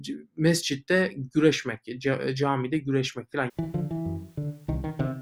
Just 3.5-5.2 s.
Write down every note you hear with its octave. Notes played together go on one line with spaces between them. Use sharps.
E3
D3 F3
E3
F#2
D3
C2 D#3
D#3
C3 D#3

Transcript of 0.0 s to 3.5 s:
mescitte güreşmek, ca- camide güreşmek falan.